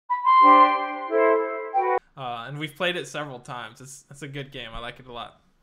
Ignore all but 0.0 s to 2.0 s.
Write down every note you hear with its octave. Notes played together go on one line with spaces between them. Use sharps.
B5
C6
D4 G4 C5
E4 A4 C5
F#4 B4 G5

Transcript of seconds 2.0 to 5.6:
Uh, and we've played it several times. It's it's a good game. I like it a lot.